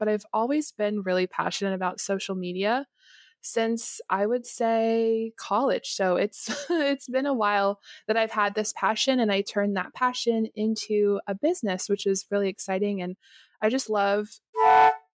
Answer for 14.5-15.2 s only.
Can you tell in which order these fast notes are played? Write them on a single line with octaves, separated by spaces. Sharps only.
A4 B5 F5 F#5